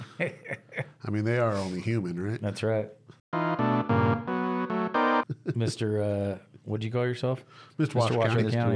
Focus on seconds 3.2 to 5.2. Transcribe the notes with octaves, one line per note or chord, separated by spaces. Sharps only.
E3 D#4 F4
B2 A3 D4
G2 A#2 C#3 A#3
F#3 B3
F#3 A3
B3 D#4 A#4 C5 D5 G5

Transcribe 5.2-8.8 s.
Mister. Uh, what do you call yourself? Mr. Washington Washington County.